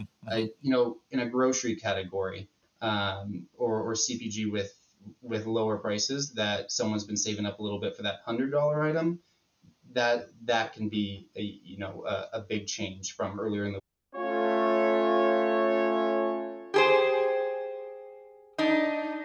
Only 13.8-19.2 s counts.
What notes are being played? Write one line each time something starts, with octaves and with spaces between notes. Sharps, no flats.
A3 C#4 F4 C#5
G4 G#4 C5
D4 D#4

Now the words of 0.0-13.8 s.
uh, you know, in a grocery category um, or, or CPG with with lower prices that someone's been saving up a little bit for that hundred dollar item, that that can be a you know a, a, big change from earlier in the